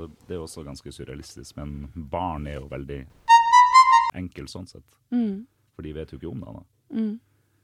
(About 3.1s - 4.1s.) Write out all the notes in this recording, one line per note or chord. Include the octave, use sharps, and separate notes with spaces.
A#5
B5
C6
A#5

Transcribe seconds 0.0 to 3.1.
det, det er også ganske surrealistisk. Men barn er jo veldig